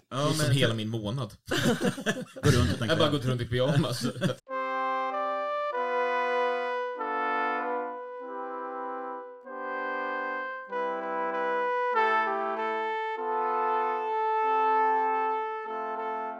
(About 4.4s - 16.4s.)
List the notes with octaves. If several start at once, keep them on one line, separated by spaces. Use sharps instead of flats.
C4 G4 C5
D5
B3 F4 B4
B3 D4 F4 A4
B4
C4 E4 G4
B3 D4 G4 C5
G3 C4 E4 B4
B4
B4
A3 E4 G4 A4
G4
A4
B3 F4 A4
C4 G4
A3 C4 F4 A4
A4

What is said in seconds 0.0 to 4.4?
Ja, men hela min månad. gå runt utan Jag har bara gått runt i pyjamas.